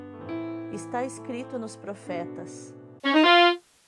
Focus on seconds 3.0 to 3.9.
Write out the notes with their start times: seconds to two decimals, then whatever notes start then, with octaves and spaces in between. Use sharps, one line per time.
3.04 C#4
3.14 D#4
3.24 F4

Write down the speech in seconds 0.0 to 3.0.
Está escrito nos profetas: